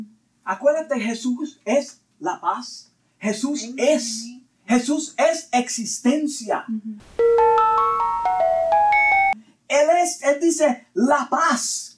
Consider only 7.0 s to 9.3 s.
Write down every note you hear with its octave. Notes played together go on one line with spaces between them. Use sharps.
A#4
A5
E6
C#6
A#5
F#5
E5
G#5
C#7
G5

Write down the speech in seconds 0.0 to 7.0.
Acuérdate, Jesús es la paz. Jesús es. Jesús es existencia.